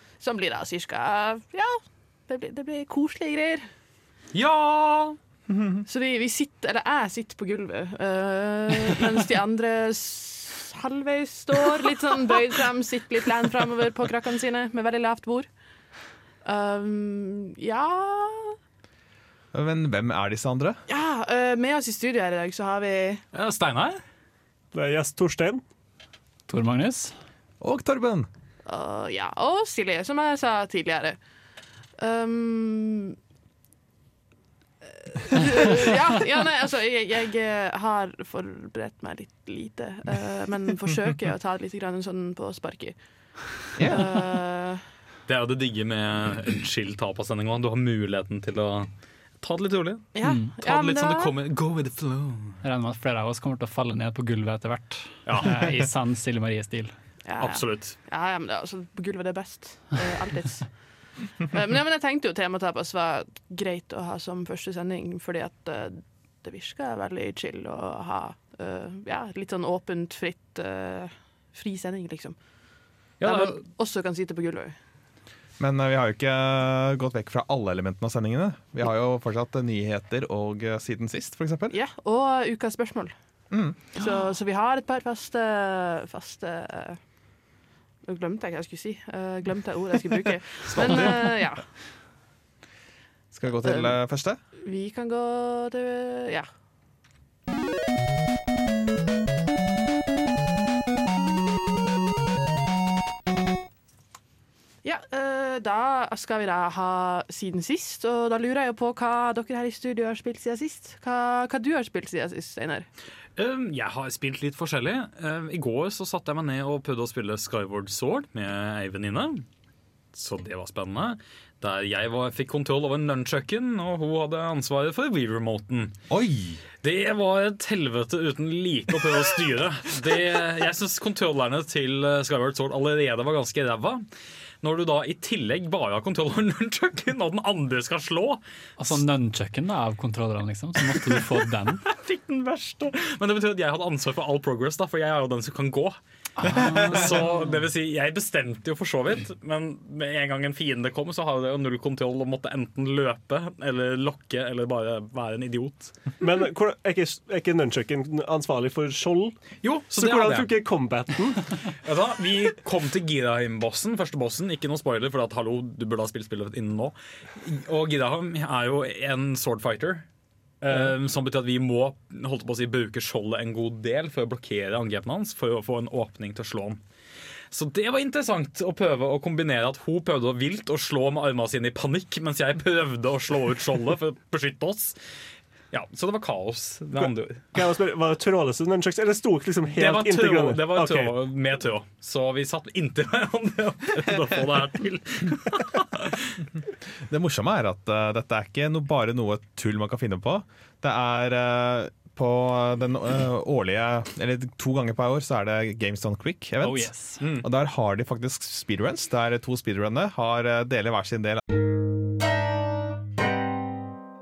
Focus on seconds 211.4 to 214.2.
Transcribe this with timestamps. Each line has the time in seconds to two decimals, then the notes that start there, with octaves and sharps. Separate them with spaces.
211.49 G#2 A#4
212.20 D4 D#4 E5
213.18 G3 C4 B4 D#5 F#5 A#5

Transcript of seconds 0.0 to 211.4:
Som blir da cirka Ja, det blir, det blir koselige greier. Ja! Så vi, vi sitter, eller jeg sitter på gulvet, uh, mens de andre halvveis står litt sånn bøyd frem, sitter litt land framover på krakkene sine med veldig lavt bord. Um, ja Men hvem er disse andre? Ja, eh, med oss i studio her i dag så har vi Ja, Steinar? Det er gjest Torstein. Tor Magnus? Og Torben. uh, Ja, og Silje, som jeg sa tidligere. Um, eh, ja, ja, nei, altså jeg, jeg eh, har forberedt meg litt lite, uh, men forsøker å ta litt grann sånn på sparket. Eh, Det er jo det digge med en chill tapasending òg. Du har muligheten til å ta det litt rolig. ja, Ta ja, det litt det sånn det kommer. Go with the flow. Jeg regner med at flere av oss kommer til å falle ned på gulvet etter hvert. Ja, Eh, I sann Silje Marie-stil. ja, ja. absolutt. Ja, ja, men det, er altså, på gulvet er det best. Uh, Alltids. Eh, men, ja, men jeg tenkte jo tematapas var greit å ha som første sending, fordi at uh, det virka veldig chill å ha uh, ja, litt sånn åpent, fritt, uh, fri sending, liksom. Ja, Der man også kan sitte på gulvet. Men eh, vi har jo ikke gått vekk fra alle elementene av sendingene. Vi har jo fortsatt eh, nyheter og eh, Siden sist, f.eks. Ja, og ukas spørsmål. Mm. Så, så vi har et par faste, faste eh, Nå glemte jeg hva jeg skulle si. Uh, glemte jeg ordet jeg skulle bruke. Men uh, ja, Skal vi gå til uh, første? vi kan gå til. Ja, da skal vi da ha siden sist, og da lurer jeg på hva dere her i studio har spilt siden sist. Hva, hva du har spilt siden sist, Steinar? um, jeg har spilt litt forskjellig. Um, I går så satte jeg meg ned og prøvde å spille Skyward Sword med ei venninne. Så det var spennende. Der jeg var, fikk kontroll over nunchucken, og hun hadde ansvaret for Wii-remoten. Det var et helvete uten like å prøve å styre. Det, jeg syns kontrollerne til eh, Skyward Sword allerede var ganske ræva. Når du da i tillegg bare har kontroll over nunchucken, og den andre skal slå, Altså nunchucken da, av kontrollerne, liksom. Så måtte du få den. jeg fikk den verste. Men det betyr at jeg hadde ansvar for all progress, da, for jeg er jo den som kan gå. Så det vil si, jeg bestemte jo for så vidt, men med en gang en fiende kom, så hadde jeg jo null kontroll og måtte enten løpe eller lokke eller bare være en idiot. Men er ikke, er ikke nunchucken ansvarlig for skjold? Jo, Så, så, det hvordan funker combaten? Vet? Vi kom til Giraheim-bossen, første bossen. Ikke noe spoiler, for at, hallo, du burde ha spilt spillet innen nå. Og Giraheim er jo en sword fighter. Um, som betyr at vi må holdt på å si, bruke skjoldet en god del for å blokkere angrepene hans for å få en åpning til å slå ham. Så det var interessant å prøve å kombinere at hun prøvde vilt å slå med armene sine i panikk, mens jeg prøvde å slå ut skjoldet for å beskytte oss. Ja, Så det var kaos. Det andre ord. Kan jeg spørre, Var det trådløse nunchucks, eller sto liksom helt inntil tråd, det var tråd, okay. med tråd. Så vi satt inntil hverandre og prøvde å få det her til. Det morsomme er at uh, dette er ikke no, bare noe tull man kan finne på. Det er eh, på den eh, årlige Eller to ganger per år så er det Games Done Quick event. Oh yes. Og der har de faktisk speedruns, der to speedrunner har eh, deler hver sin del